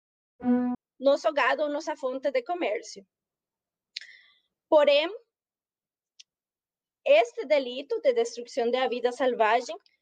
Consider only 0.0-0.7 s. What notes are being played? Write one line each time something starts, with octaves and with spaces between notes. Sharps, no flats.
B3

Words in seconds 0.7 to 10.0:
nosso gado, nossa fonte de comércio. Porém, este delito de destruição da vida selvagem